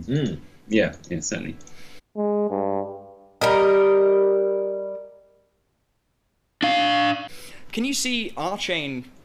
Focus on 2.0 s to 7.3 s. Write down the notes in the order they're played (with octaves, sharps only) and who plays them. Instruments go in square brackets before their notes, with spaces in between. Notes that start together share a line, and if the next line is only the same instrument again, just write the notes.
[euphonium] G#3
G2
[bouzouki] G3 A#4 D#5
[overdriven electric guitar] D4 F5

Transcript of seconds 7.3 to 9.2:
Can you see Archain